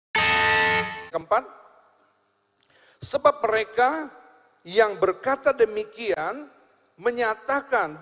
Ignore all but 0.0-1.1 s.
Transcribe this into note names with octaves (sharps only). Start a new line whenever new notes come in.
A4 D#5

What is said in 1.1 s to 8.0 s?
keempat. Sebab mereka yang berkata demikian menyatakan